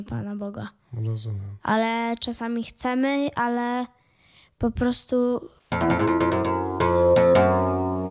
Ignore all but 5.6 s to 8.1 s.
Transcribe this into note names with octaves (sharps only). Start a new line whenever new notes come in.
F2
E2
F2
G#2
F2
F2
F#2
F#2
F2
F2
F#2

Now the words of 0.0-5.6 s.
Pana Boga. Rozumiem. Ale czasami chcemy, ale po prostu